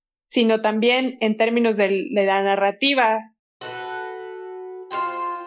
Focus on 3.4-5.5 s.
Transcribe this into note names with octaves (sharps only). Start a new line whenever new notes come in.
F#4 A4 B4
F4 F#4 C5 G5